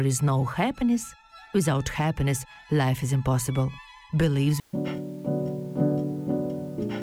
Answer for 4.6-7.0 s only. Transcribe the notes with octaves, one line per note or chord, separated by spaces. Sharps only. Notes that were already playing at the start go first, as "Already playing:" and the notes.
D3 F#3 B3 D4
D3 F#3 B3 D4
D3 F#3 B3 D4
D3 F#3 B3 D4
A#2 G#3 D4 G#4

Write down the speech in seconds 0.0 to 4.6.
is no happiness. Without happiness, life is impossible, believes